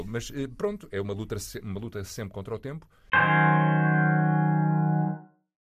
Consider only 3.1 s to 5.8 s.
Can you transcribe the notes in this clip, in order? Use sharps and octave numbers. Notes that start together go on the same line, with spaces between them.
D#3 F#3 C#4 C5